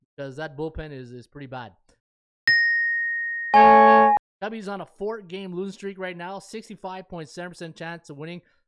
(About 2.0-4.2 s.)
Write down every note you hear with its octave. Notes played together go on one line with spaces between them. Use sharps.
A#6
A3 C#5 G#5